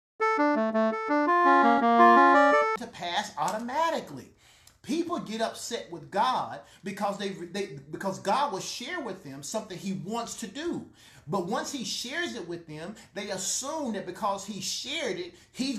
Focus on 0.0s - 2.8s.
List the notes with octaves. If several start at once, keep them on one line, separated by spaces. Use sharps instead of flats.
A4
D4
A3
A3
A4
D4
F4
C#4
A#3
A#3
F4
C#4
D5
A4